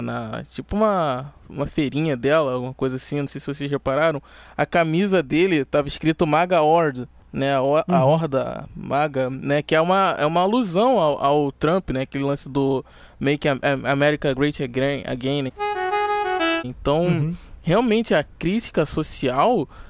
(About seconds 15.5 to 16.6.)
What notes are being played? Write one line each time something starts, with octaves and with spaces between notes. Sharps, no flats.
G#4
F#4
G#4
G#4
F#4
E4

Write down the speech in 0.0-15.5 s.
na tipo uma. Uma feirinha dela, alguma coisa assim, não sei se vocês repararam. A camisa dele tava escrito Maga Ord, né, a, uhum. a horda maga, né, que é uma, é uma alusão ao, ao Trump, né, aquele lance do Make America Great Again, né?